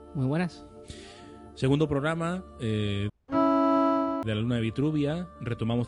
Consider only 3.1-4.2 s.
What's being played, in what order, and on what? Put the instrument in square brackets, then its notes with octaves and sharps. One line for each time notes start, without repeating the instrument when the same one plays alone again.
[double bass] C#4 E4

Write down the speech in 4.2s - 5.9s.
de la Luna de Vitruvia, retomamos